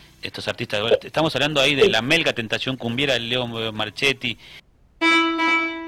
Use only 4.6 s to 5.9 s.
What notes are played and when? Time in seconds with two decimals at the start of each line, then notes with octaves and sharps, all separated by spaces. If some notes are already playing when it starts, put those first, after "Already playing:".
5.02 E4
5.39 E4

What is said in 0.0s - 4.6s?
de estos artistas. Estamos hablando ahí de la Melga Tentación Cumbiera, Leo Marchetti,